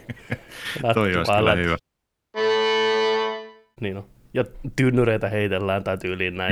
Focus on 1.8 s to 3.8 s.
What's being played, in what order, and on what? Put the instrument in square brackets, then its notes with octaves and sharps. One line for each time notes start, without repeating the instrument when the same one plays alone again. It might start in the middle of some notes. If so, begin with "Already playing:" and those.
[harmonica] A3 B5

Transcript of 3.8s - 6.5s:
Niin on. Ja tynnyreitä heitellään tai tyyliin näin.